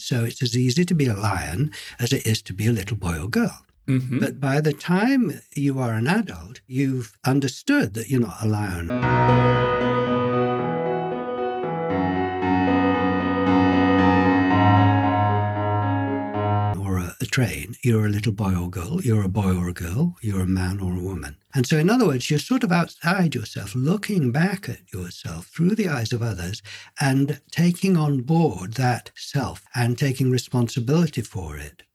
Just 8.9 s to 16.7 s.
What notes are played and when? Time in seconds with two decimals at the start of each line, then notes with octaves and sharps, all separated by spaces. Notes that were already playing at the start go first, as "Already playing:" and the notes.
Already playing: B2
9.02 B1
9.28 B3
9.55 B2
9.81 B3
10.07 B2
10.33 F#4
10.59 E3
10.86 F#4
11.11 B3
11.38 F#4
11.63 E3
11.90 F#2
12.16 F#4
12.42 F#2
12.67 B3
12.94 F#2
13.20 B3
13.46 F#2
13.73 B3
13.98 F#2
14.25 F#2
14.50 G#2
14.76 C#4
15.03 G#2
15.29 G#3
15.56 G#2
15.82 C#4
16.07 G#3
16.34 G#2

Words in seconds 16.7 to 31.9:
or a, a, train. You're a little boy or girl. You're a boy or a girl. You're a man or a woman. And so, in other words, you're sort of outside yourself, looking back at yourself through the eyes of others and taking on board that self and taking responsibility for it.